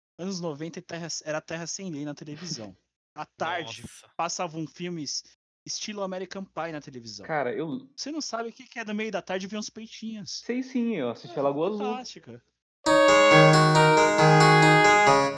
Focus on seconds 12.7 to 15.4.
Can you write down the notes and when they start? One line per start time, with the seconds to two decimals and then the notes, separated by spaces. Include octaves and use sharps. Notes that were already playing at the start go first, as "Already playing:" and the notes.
12.86 D#4 C#5
13.08 G#3
13.31 D#3
13.53 F#4
13.75 D#4 A#4
13.97 G#3
14.19 D#3 G#4
14.41 F#4
14.63 D#4
14.85 G#3
15.07 C#3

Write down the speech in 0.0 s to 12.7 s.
anos 90 e terra... era terra sem lei na televisão. À tarde, Nossa. passavam filmes estilo American Pie na televisão. Cara, eu Você não sabe o que é no meio da tarde ver uns peitinhos. sei sim, eu assisti a Lagoa Azul. Fantástica.